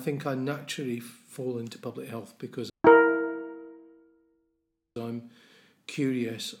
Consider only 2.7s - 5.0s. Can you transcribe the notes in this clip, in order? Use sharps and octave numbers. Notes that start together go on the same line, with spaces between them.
E4 A#4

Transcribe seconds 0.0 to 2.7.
think I naturally fall into public health because